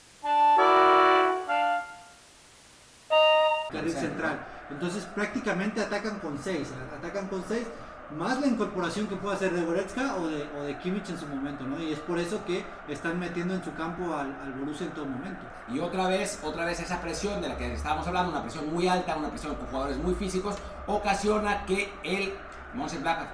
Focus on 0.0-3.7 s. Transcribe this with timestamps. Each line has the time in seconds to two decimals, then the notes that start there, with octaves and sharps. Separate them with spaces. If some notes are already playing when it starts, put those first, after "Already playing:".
0.24 D4 A5
0.58 E4 F#4 A#4 D5
1.48 D4 F5
3.11 D#5 A#5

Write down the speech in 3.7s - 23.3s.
carril central. Entonces prácticamente atacan con 6, atacan con 6, más la incorporación que pueda hacer de Goretzka o de, o de Kimmich en su momento, ¿no? Y es por eso que están metiendo en su campo al, al Borussia en todo momento. Y otra vez, otra vez esa presión de la que estábamos hablando, una presión muy alta, una presión con jugadores muy físicos, ocasiona que el Mönchengladbach